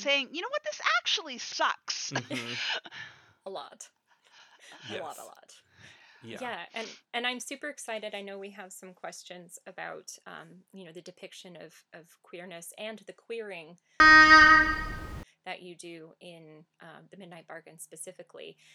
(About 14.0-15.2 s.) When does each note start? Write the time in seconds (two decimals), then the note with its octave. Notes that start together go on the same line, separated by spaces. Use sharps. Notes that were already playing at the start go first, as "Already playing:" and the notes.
Already playing: D#4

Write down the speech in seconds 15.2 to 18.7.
that you do in um, the midnight bargain specifically